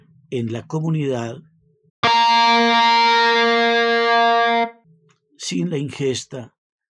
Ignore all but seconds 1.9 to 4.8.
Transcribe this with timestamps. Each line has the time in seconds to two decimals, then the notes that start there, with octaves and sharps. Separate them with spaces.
2.04 A#3 A#4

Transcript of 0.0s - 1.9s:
en la comunidad